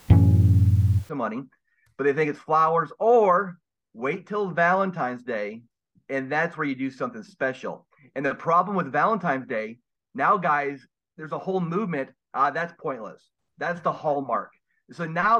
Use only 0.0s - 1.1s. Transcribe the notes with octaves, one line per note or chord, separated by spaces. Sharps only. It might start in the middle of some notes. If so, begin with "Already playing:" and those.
F#2 A2 E3 C#4